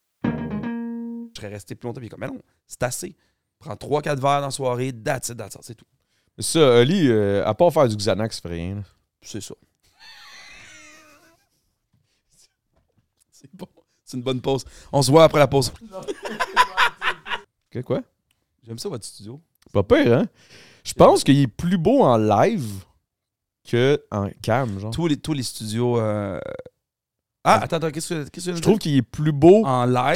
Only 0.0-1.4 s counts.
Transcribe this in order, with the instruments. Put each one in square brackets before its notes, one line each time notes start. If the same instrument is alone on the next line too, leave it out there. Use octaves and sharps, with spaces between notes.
[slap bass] F1 D#2 D3 A#3
A#3
G#3
A#3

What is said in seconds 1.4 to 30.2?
serais resté plus longtemps. Puis il est comme, mais non, c'est assez. Prends 3-4 verres dans la soirée, that's it, that's it, c'est tout. Ça, Oli, euh, à part faire du Xanax, fait rien. là. C'est ça. c'est bon. C'est une bonne pause. On se voit après la pause. Que quoi? J'aime ça, votre studio. Pas pire, hein? Je pense qu'il est plus beau en live que en cam, genre. Tous les, tous les studios. euh, Ah, attends, attends, qu'est-ce que, qu'est-ce que Je trouve qu'il est plus beau en live?